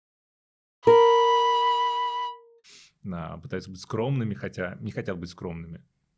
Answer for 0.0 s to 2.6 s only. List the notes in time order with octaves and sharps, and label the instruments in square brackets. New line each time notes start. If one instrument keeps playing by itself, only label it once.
[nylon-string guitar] A#4 [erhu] B5